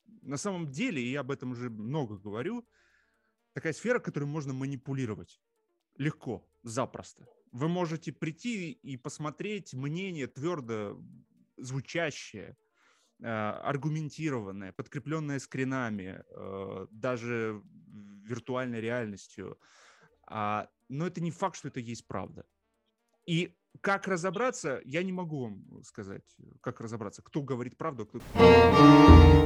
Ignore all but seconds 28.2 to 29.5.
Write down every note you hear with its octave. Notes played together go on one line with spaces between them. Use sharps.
F2 B2 A#3
D3 D#3 D4 A#4 D6
A#1 E2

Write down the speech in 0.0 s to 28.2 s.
на самом деле, и я об этом уже много говорю, такая сфера, которой можно манипулировать легко, запросто. Вы можете прийти и посмотреть мнение твердо звучащее, э, аргументированное, подкрепленное скринами, э, даже виртуальной реальностью. А, но это не факт, что это есть правда. И как разобраться, я не могу вам сказать, как разобраться, кто говорит правду, а кто